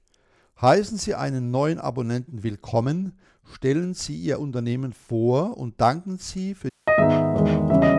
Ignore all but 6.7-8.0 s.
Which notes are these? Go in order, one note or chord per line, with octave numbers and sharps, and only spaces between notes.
D#5
G#2 D#3 G#3 B3 D#4 E5
E2 D#3 G#3
E2 C#3 G3 C#4 E5
D#5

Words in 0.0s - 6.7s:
Heißen Sie einen neuen Abonnenten willkommen, stellen Sie Ihr Unternehmen vor und danken Sie für